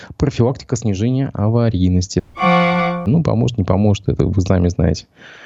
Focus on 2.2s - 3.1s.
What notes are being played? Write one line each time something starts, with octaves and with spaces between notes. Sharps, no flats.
F3 F#5 C#6 D6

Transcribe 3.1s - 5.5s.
Ну, поможет, не поможет, это вы сами знаете.